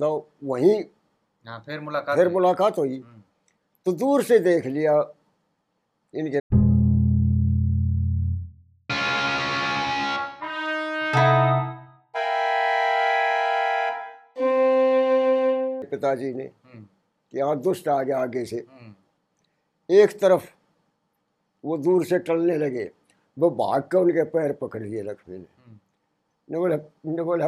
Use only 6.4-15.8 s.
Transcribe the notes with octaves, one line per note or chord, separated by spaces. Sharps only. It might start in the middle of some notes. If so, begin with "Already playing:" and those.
F2 B2 G#3
C#4 F4
D#4 B5
C3 E4 A4 F#5 A#5 D#6
A#4 E5 F5 G5 G#5 B5
C4